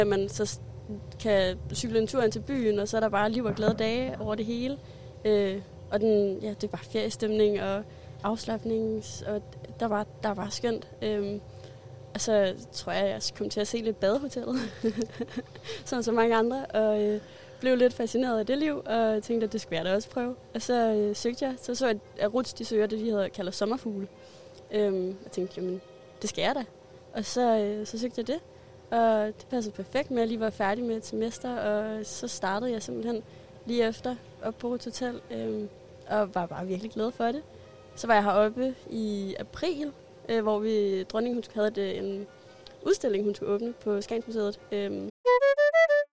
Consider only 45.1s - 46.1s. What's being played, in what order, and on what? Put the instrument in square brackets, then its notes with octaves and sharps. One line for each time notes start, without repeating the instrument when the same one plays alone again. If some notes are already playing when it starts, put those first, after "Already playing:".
[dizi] B4
C#5
D5
E5
D5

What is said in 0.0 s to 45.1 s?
at man så kan cykle en tur ind til byen, og så er der bare liv og glade dage over det hele. Øh, og den, ja, det var feriestemning og afslappning, og der var, der var skønt. Øhm, og så tror jeg, jeg kom til at se lidt badehotellet, som så mange andre, og øh, blev lidt fascineret af det liv, og tænkte, at det skulle jeg da også prøve. Og så øh, søgte jeg, så så jeg, at Ruts, de søger det, de hedder, kalder sommerfugle. Øhm, og tænkte, jamen, det skal jeg da. Og så, øh, så søgte jeg det, og det passede perfekt med, at jeg lige var færdig med et semester, og så startede jeg simpelthen lige efter op på Ruts Hotel, Øh, og var bare virkelig glad for det. Så var jeg heroppe i april, øh, hvor vi, dronningen hun havde et, øh, en udstilling, hun skulle åbne på Skagensmuseet, øh,